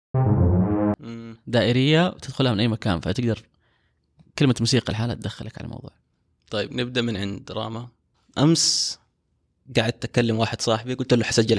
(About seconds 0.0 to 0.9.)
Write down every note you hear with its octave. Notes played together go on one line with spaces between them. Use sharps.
C3
G#2
F2
F#2
G#2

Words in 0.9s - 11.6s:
مم. دائرية وتدخلها من أي مكان فتقدر كلمة موسيقى لحالها تدخلك على الموضوع. طيب نبدأ من عند راما. أمس قعدت أكلم واحد صاحبي قلت له حسجل